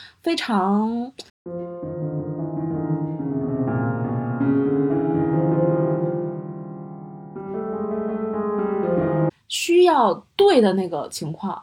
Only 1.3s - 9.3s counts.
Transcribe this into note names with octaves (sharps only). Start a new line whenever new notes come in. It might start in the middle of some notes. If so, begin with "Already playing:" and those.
F3
D#3
D3
D#3
E3
D#3
D#3
D3
C#3
C3
B2
C3
A#2
B2
C#3
D3
E3
D#3
F3
F3
G3
G3
A3
G#3
A3
A3
G#3
G3
F3
D#3
E3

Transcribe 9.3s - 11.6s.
需要对的那个情况。